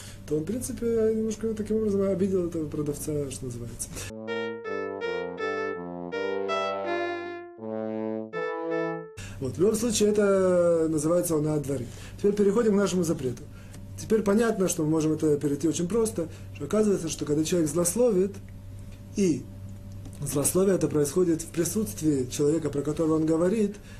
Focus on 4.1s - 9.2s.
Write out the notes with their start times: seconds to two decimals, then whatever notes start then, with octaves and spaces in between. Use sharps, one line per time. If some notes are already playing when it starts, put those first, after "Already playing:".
Already playing: A2
4.28 A#4
4.64 G2 A4
5.01 F2 A#4
5.39 G2 A4
5.75 F2
6.12 G2 A#4
6.49 E5
6.85 F4
7.59 A2
8.33 E3 A4
8.71 A4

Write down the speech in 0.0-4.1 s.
то он, в принципе, немножко таким образом обидел этого продавца, что называется.